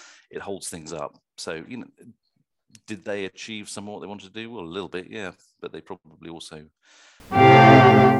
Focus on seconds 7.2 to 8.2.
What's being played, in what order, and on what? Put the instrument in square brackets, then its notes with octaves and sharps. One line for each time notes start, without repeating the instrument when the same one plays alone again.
[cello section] A2 C3 G4 F5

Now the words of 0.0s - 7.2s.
it holds things up. So you know, did they achieve some of what they wanted to do? Well, a little bit, yeah, but they probably also